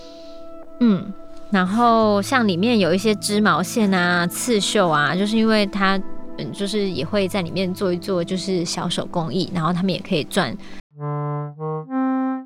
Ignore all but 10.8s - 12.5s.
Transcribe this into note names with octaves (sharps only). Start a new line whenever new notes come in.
D3
D#3
C4